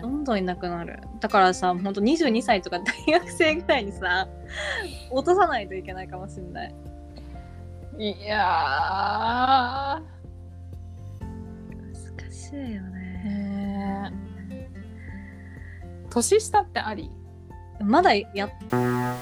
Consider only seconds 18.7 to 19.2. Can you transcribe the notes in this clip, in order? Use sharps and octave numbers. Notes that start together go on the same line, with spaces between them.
B2